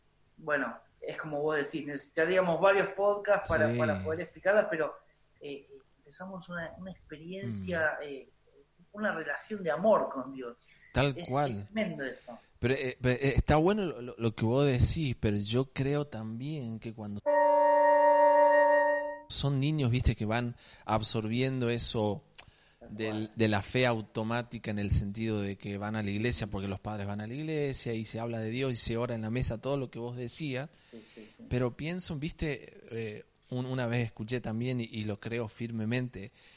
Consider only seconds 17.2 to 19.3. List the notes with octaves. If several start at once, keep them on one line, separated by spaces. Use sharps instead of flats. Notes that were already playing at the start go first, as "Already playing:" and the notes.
D4 C#5 A#5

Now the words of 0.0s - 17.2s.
bueno, es como vos decís, necesitaríamos varios podcasts para, poder explicarla, pero eh, empezamos una, experiencia, mm. eh, una relación de amor con Dios. Tal cual. Pero, eh, eh, está bueno lo, que vos decís, pero yo creo también que cuando